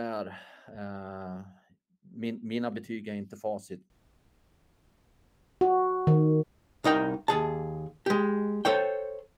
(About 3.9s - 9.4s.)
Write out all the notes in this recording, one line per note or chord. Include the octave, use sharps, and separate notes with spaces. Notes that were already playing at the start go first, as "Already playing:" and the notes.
F#4
D#3
C2 D#4 A#4 G5
D#2 G#4 A5
G#3 G4
A4 C5 C#5 G5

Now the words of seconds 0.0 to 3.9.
är. Eh, min, mina betyg är inte facit.